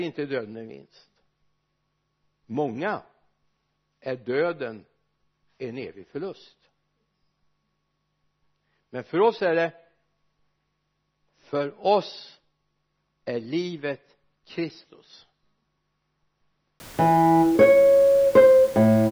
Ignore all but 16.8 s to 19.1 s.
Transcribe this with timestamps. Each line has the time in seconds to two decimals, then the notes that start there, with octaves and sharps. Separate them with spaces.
16.99 E3
17.59 C#5
18.35 C5
18.76 A2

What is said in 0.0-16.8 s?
inte döden en vinst. Många är döden en evig förlust. Men för oss är det för oss är livet Kristus